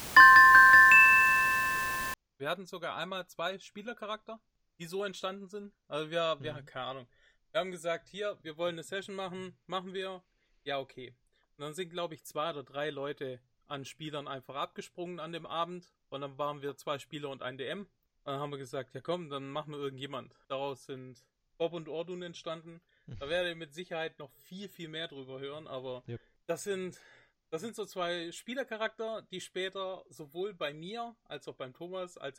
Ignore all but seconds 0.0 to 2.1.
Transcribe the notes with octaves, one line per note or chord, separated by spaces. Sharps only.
C6 G6 A6
A6
G6
A6
E7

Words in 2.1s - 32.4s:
wir hatten sogar einmal zwei Spielercharakter, die so entstanden sind. Also wir, wir, mhm. keine Ahnung. Wir haben gesagt, hier, wir wollen eine Session machen, machen wir. Ja, okay. Und dann sind, glaube ich, zwei oder drei Leute an Spielern einfach abgesprungen an dem Abend. Und dann waren wir zwei Spieler und ein DM. Und dann haben wir gesagt, ja komm, dann machen wir irgendjemand. Daraus sind Bob und Ordun entstanden. Da werde ich mit Sicherheit noch viel, viel mehr drüber hören, aber yep. das sind, das sind so zwei Spielercharakter, die später sowohl bei mir als auch beim Thomas als